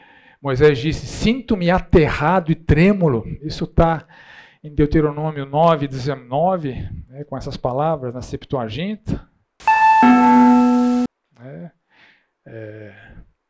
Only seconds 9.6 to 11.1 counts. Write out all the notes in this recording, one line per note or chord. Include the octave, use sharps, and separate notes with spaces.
A5
B3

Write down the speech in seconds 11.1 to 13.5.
Né? É...